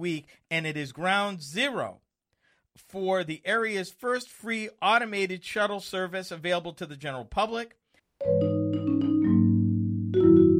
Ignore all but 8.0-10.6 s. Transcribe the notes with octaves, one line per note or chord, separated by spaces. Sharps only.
C#5
G#2 E3 G#3 B4
D#4
D#4
C#4
D#4
G#2 F#3 A#3
F#4
F#2 D#3 F#3 E4
F#4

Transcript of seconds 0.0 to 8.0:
week, and it is ground zero for the area's first free automated shuttle service available to the general public.